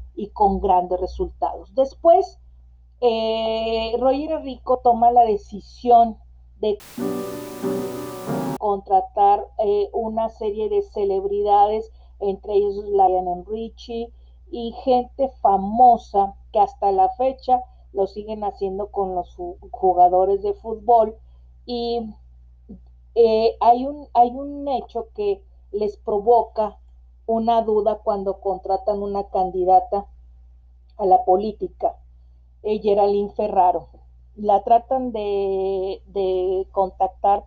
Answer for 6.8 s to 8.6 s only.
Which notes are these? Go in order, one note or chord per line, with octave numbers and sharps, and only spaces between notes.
B2 F#3 B3 D4 G4
B2 F#3 B3 D4 G4
D2 C3 D#3 F#3 A#3